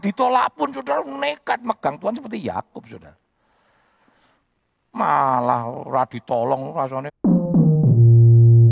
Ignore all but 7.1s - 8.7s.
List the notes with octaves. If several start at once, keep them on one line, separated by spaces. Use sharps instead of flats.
F3
D#3
A#2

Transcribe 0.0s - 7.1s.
ditolak pun saudara nekat megang Tuhan seperti Yakub saudara malah ora ditolong rasane